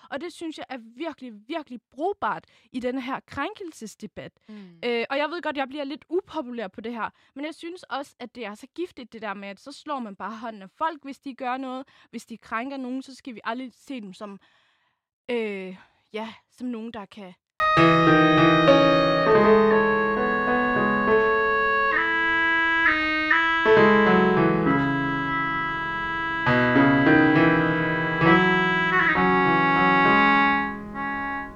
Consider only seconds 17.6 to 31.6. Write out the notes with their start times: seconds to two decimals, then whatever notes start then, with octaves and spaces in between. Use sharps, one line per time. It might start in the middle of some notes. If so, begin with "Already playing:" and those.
Already playing: D#5
17.77 E3
18.07 D#3
18.37 E3
18.68 C#4
19.26 A3 D#5
19.35 G#3
19.44 A3
19.72 A3 C#5
20.17 B3 C#5
20.47 B3
20.76 G#3
21.07 A3
21.92 D#4
21.97 E4
22.87 D#4
23.32 E4
23.65 A3
23.77 G#3
24.06 F#3
24.37 E3
24.66 C#3 E4
26.46 B2
26.75 C#3
27.06 D#3
27.35 E3
28.21 E3
28.26 F#3 E4
28.92 F#4
29.00 E4
29.08 D#4
29.15 F#3 C#4
29.45 E3
29.76 F#3
30.05 G#3
30.95 C#4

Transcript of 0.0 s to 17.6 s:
Og det synes jeg er virkelig, virkelig brugbart i den her krænkelsesdebat. Mm. Øh, og jeg ved godt, jeg bliver lidt upopulær på det her, men jeg synes også, at det er så giftigt, det der med, at så slår man bare hånden af folk, hvis de gør noget. Hvis de krænker nogen, så skal vi aldrig se dem som, øh, ja, som nogen, der kan